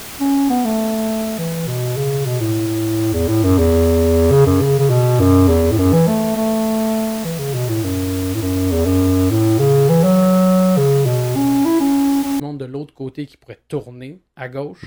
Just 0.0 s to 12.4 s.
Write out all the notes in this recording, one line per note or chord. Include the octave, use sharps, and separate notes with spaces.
C#4
B3
A3
E3
B2
C#3
B2
A2
E2
A2
F#2
E2
C#3
F#2
C#3
C#3
B2
F#2
E2
A2
F#2
E3
A3
A3
E3
C#3
B2
A2
F#2
A2
F#2
E2
F#2
A2
C#3
E3
F#3
C#3
B2
C#4
E4
C#4
C#4